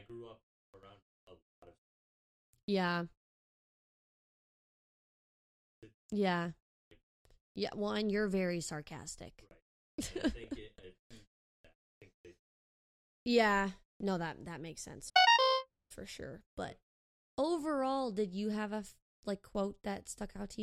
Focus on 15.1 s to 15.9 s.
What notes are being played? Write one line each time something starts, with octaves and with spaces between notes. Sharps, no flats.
F#5
A#5
C5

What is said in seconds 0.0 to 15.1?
grew up around a lot of Yeah. Yeah. Yeah. Well, and you're very sarcastic. right. I think it, I think that I think they Yeah. No, that that makes sense